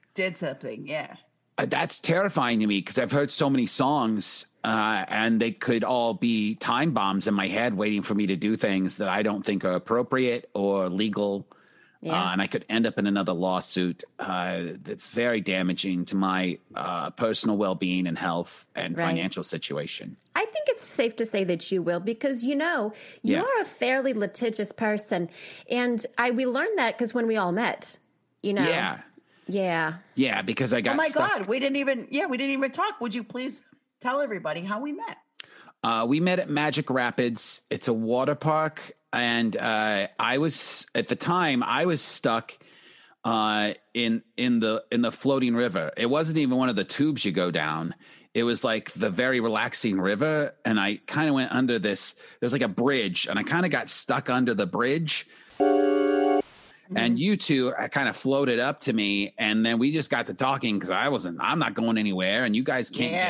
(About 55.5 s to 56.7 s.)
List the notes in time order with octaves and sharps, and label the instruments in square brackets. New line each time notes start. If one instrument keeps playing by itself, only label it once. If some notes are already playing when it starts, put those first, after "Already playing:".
[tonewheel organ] D4 G4 G#4 C#5 F5 F#5